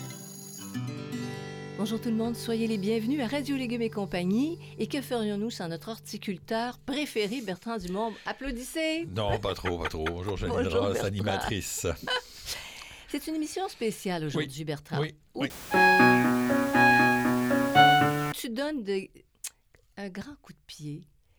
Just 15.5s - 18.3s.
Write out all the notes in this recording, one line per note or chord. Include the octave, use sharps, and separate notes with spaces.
F#3 G#5
B2
B2
C#4
B2 G#5
B2
B2
C#4
D3 F#5
D3